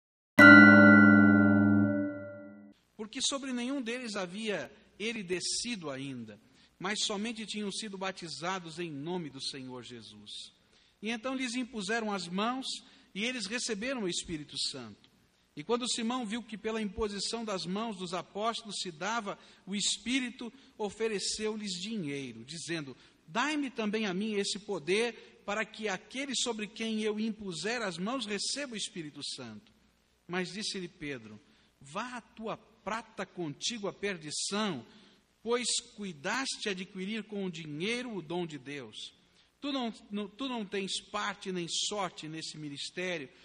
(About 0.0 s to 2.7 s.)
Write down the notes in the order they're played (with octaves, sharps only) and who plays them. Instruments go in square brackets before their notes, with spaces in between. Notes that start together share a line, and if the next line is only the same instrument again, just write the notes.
[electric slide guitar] G#2 D4 [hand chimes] F6 F#6 B6